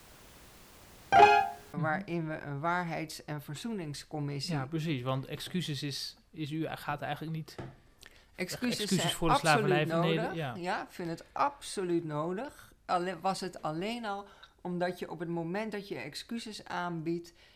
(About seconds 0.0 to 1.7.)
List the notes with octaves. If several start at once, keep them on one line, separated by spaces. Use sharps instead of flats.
G#4 F5 G5 G#5